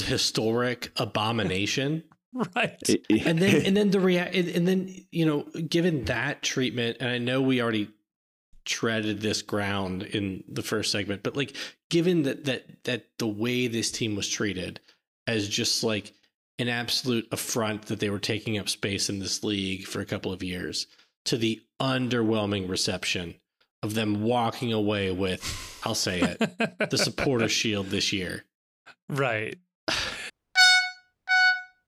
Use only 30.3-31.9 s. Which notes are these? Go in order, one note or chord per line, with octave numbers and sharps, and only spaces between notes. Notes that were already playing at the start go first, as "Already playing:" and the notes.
F#5
F#5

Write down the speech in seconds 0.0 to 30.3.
historic abomination? Right. It- it- and then and then the rea- and, and then you know given that treatment and i know we already treaded this ground in the first segment but like given that that that the way this team was treated as just like an absolute affront that they were taking up space in this league for a couple of years to the underwhelming reception of them walking away with i'll say it the supporter shield this year right.